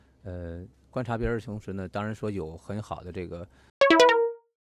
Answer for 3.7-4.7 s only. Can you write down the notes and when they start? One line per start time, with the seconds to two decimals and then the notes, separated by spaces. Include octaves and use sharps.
3.81 C#5
3.90 E4
4.00 B4
4.09 A#4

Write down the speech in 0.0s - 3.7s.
呃，观察别人的同时呢，当然说有很好的这个